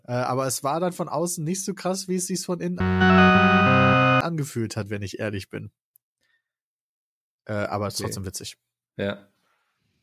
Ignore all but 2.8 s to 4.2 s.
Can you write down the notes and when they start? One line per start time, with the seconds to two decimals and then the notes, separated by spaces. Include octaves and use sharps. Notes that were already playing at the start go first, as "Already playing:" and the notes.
Already playing: F#2
3.01 F#3 F#5
3.10 E5
3.18 D#5 F#5
3.34 G2
3.66 C3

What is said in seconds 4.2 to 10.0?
angefühlt hat, wenn ich ehrlich bin. Äh, aber es ist Okay. trotzdem witzig. Ja.